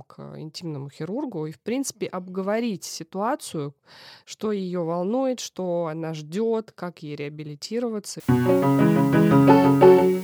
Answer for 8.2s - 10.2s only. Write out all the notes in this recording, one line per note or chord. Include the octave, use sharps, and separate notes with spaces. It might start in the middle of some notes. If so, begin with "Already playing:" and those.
B2
F#3 C#4
C#3
E3 G#3
C#3
E3 G#3
C#3
F#3 C#4 F#4 A4
C#3
F#3 C#4 F#4 A4
F#3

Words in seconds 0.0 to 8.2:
к интимному хирургу и, в принципе, обговорить ситуацию, что ее волнует, что она ждет, как ей реабилитироваться